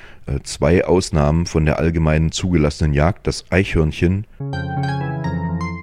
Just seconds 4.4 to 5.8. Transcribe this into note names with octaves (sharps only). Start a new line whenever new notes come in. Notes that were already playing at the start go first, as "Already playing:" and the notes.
Already playing: C#3
F2 G5
C#3
G5
G#5
E3
F2 A#5
F2
C6